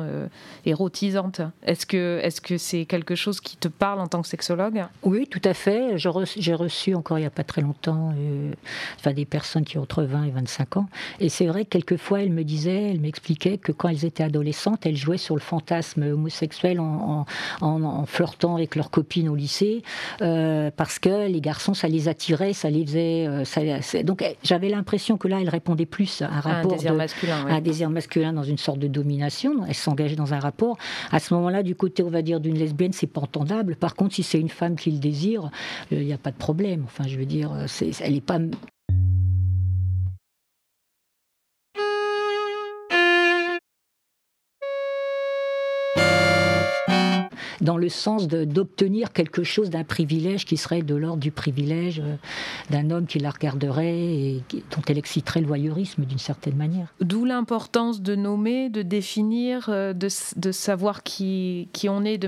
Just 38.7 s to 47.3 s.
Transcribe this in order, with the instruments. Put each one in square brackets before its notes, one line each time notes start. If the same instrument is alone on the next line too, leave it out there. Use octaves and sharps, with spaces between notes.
[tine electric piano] F#2
[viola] G#4
F4
[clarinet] C#5
[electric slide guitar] G2 E3 F4 [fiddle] D5 F5
[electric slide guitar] F#3 D5 [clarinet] B3 [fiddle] F#4 G5